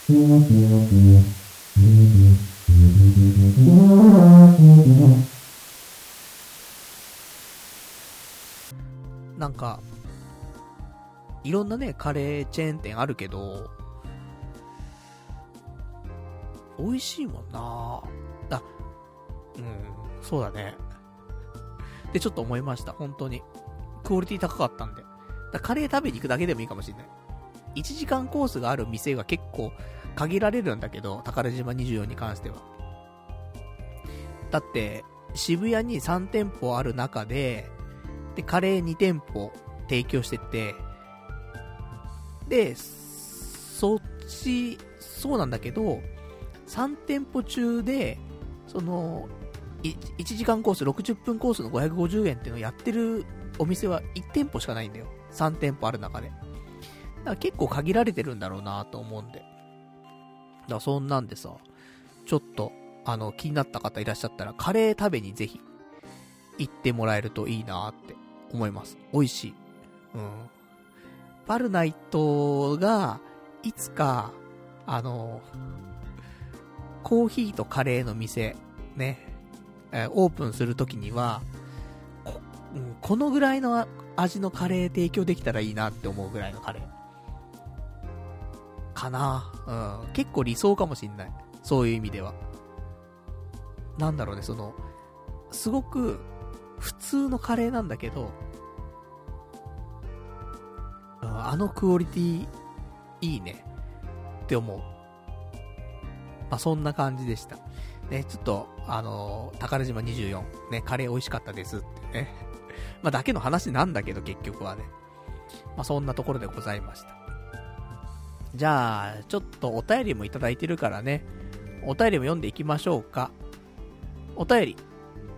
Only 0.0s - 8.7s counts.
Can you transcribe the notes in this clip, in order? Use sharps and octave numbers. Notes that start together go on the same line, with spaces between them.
D3
A2
G2
G2
A2
G2
F2
G2
G2
G2
C3
F3
G3
A3
G3
F3
D#3
C3
D3
C3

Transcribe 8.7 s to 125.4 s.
なんか、いろんなね、カレーチェーン店あるけど、美味しいもんなあ、うん、そうだね。で、ちょっと思いました、本当に。クオリティ高かったんで。だカレー食べに行くだけでもいいかもしれない。1時間コースがある店が結構 限られるんだけど、宝島24に関しては。だって、渋谷に3店舗ある中で、で、カレー2店舗 提供してて、で、そっち、そうなんだけど、3店舗中で、その、1時間コース、60分コースの550円っていうのをやってる お店は1店舗しかないんだよ。3店舗ある中で。から結構限られてるんだろうなと思うんで。だそんなんでさ、ちょっと、あの、気になった方いらっしゃったら、カレー食べにぜひ、行ってもらえるといいなって思います。美味しい。うん。パルナイトが、いつか、あの、コーヒーとカレーの店、ね、え、オープンするときには、こ、うん、このぐらいの味のカレー提供できたらいいなって思うぐらいのカレー。かなうん。結構理想かもしんない。そういう意味では。なんだろうね、その、すごく、普通のカレーなんだけど、あのクオリティ、いいね。って思う。まあ、そんな感じでした。ね、ちょっと、あのー、宝島24、ね、カレー美味しかったですってね。まあ、だけの話なんだけど、結局はね。まあ、そんなところでございました。じゃあ、ちょっとお便りもいただいてるからね、お便りも読んでいきましょうか。お便り。